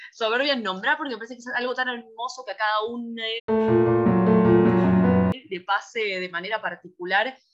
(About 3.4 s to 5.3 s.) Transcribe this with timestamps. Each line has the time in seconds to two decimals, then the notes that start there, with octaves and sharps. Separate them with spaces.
3.48 A3
3.68 A#2
3.86 A#2
4.06 F#3
4.26 A3
4.45 A#2
4.65 F#3
4.84 F#2
5.04 B3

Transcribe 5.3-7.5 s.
le pase de manera particular,